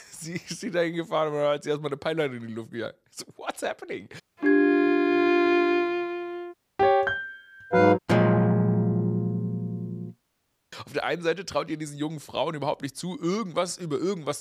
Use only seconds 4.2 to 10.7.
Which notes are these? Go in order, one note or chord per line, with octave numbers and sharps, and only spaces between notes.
D4 F4 G4 G#6
G4 C#5
G6
G#2 F#3 B4 F5
A#2 F3 F#3 G#3